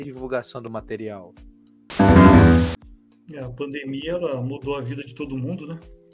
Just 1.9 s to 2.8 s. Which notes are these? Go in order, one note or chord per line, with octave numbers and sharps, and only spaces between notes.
G2
E2
F#2
G2
E2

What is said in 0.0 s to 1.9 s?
e divulgação do material.